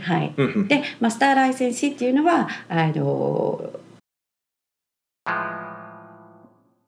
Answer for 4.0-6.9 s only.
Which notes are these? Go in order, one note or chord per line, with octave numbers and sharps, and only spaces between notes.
A2 E3 F3 G#3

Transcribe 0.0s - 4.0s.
はい。うんうん。でマスターライセンシーっていうのはあの